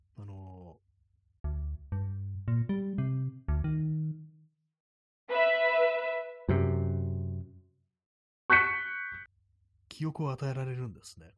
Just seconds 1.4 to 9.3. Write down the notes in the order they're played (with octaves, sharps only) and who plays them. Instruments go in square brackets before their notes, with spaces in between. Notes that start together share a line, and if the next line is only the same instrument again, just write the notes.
[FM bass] D2
G2
A#2
G3
C3
D2
D#3
[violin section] B4 E5
[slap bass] F#2 C3
[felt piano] C#6 F#6 G6 B6 C#7